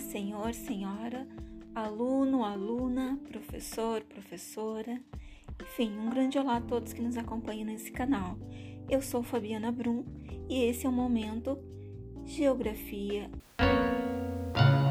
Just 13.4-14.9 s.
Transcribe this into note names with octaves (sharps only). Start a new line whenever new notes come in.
F2 A#3 B3 C#4 C#5
C#2 A2 C#3 F5 F#5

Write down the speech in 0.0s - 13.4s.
senhor, senhora, aluno, aluna, professor, professora. Enfim, um grande olá a todos que nos acompanham nesse canal. Eu sou Fabiana Brum e esse é o momento Geografia,